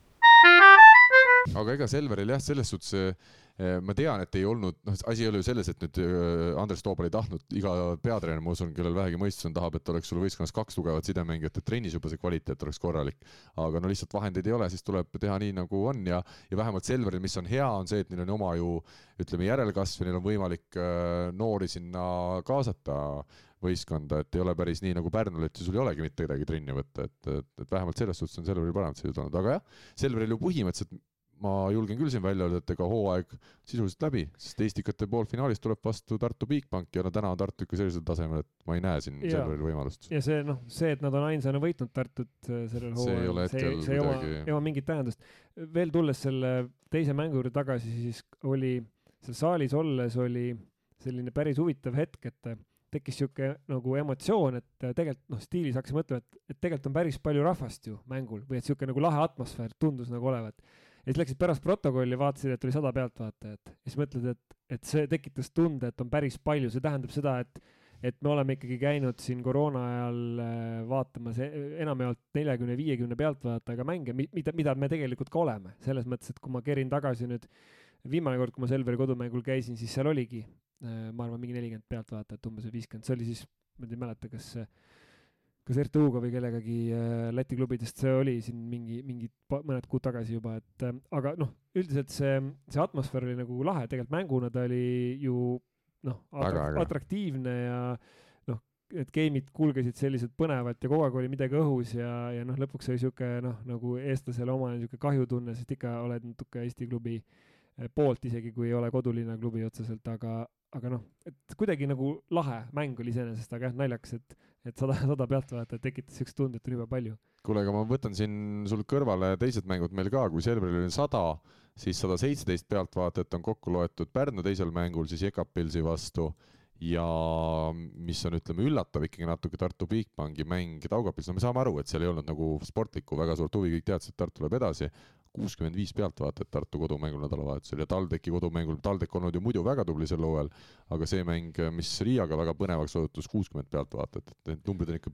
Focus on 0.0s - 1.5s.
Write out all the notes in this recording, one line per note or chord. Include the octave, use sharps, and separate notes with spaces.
A#5
F4
G4
A5
B5
C5
B4